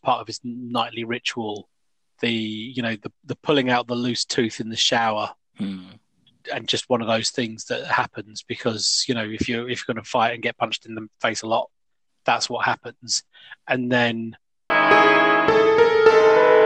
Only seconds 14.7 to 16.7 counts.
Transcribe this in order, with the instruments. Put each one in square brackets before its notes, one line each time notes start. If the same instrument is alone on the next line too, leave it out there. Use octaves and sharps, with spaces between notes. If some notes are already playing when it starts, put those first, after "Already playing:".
Already playing: [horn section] D#3 G#3 C#4 E4
[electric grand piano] G#4
A4
A#4
[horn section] C3 D#3 G#3 [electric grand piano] A4
[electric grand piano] B4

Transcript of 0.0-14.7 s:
part of his nightly ritual. The you know the the pulling out the loose tooth in the shower Hmm. and just one of those things that happens because you know if you're if you're going to fight and get punched in the face a lot, that's what happens. And then